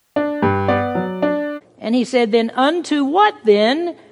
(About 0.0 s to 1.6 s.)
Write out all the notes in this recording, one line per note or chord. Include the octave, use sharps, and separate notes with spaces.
D4
G2
B3 D5
F#3
D4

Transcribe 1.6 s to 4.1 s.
And he said, Then unto what then